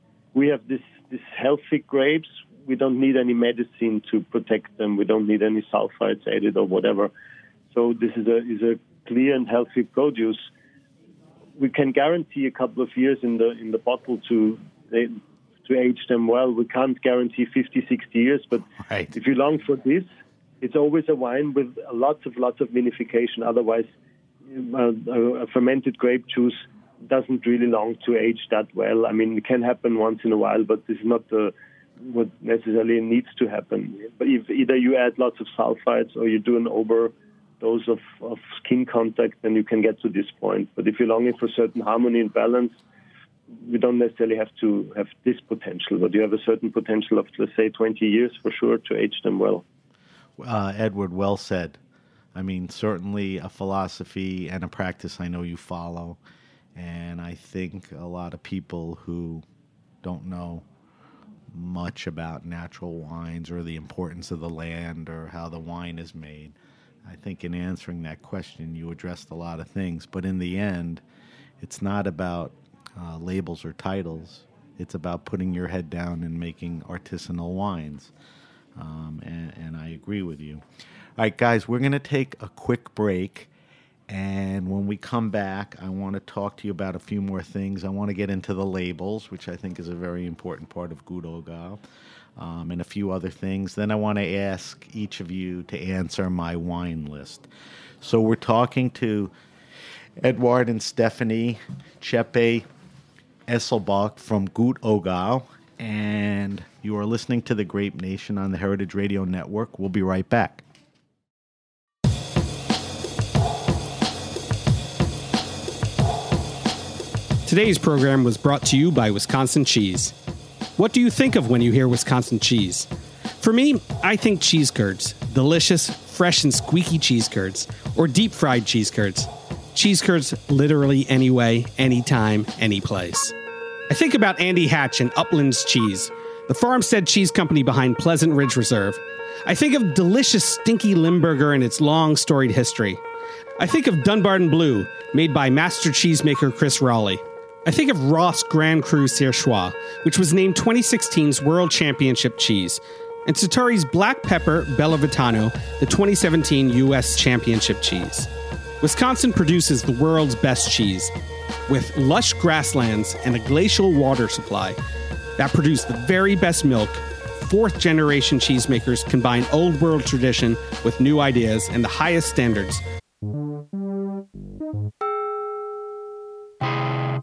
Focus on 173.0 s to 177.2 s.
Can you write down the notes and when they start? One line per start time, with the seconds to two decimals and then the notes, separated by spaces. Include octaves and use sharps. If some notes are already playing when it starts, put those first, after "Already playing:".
173.22 G#2
173.33 D3
173.73 G3
174.34 G1
174.60 D#4
174.73 G#2
175.01 G#4 G5 E6
176.61 C3 E4 G#4 G5 C6 D#6